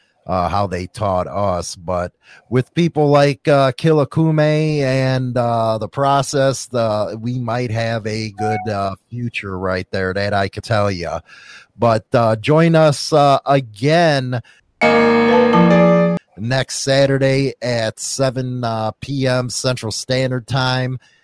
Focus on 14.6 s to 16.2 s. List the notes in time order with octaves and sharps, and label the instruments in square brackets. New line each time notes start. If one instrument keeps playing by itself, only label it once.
[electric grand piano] G#1 A#3 C#7 [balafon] D#5 F5 G#5
[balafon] B4 F5 A5
F3 E4 A5
[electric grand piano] G#4 D5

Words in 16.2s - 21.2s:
next Saturday at 7 uh, p.m. Central Standard Time.